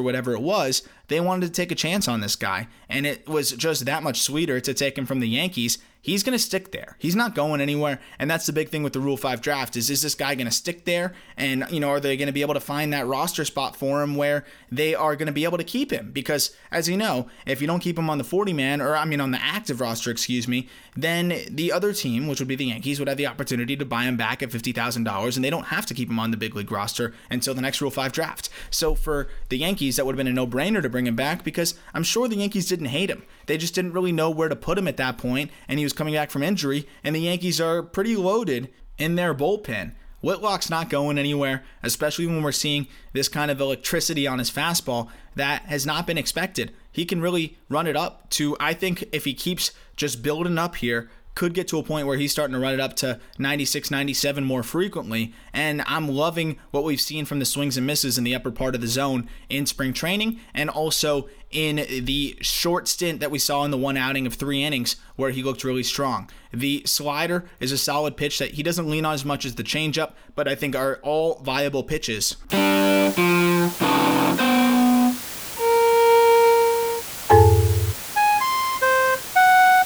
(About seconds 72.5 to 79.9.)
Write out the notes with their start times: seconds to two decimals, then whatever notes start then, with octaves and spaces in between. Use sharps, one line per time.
72.53 G3 D4
73.18 F3
73.81 F2 C3 C#4 D#4 B4 A5
74.39 B3 C5
75.59 A#4
77.30 F2 G#2 A4 G#5 A5
78.16 G#5
78.41 C6
78.82 C5
79.36 F#5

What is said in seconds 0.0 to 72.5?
whatever it was, they wanted to take a chance on this guy. And it was just that much sweeter to take him from the Yankees he's going to stick there. He's not going anywhere, and that's the big thing with the Rule 5 draft is is this guy going to stick there and you know are they going to be able to find that roster spot for him where they are going to be able to keep him because as you know, if you don't keep him on the 40 man or I mean on the active roster, excuse me, then the other team, which would be the Yankees, would have the opportunity to buy him back at $50,000 and they don't have to keep him on the big league roster until the next Rule 5 draft. So for the Yankees that would have been a no-brainer to bring him back because I'm sure the Yankees didn't hate him. They just didn't really know where to put him at that point and he was coming back from injury, and the Yankees are pretty loaded in their bullpen. Whitlock's not going anywhere, especially when we're seeing this kind of electricity on his fastball that has not been expected. He can really run it up to, I think, if he keeps just building up here, could get to a point where he's starting to run it up to 96, 97 more frequently. And I'm loving what we've seen from the swings and misses in the upper part of the zone in spring training and also in the short stint that we saw in the one outing of three innings where he looked really strong. The slider is a solid pitch that he doesn't lean on as much as the changeup, but I think are all viable pitches.